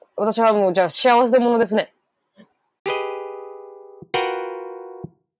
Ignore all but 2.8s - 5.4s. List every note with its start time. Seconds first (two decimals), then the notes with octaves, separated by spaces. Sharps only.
2.86 G4 G#4 B4 D#5
4.14 F4 F#4 A#4 B4 F#5 G5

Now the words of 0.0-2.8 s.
私はもう、じゃあ幸せ者ですね。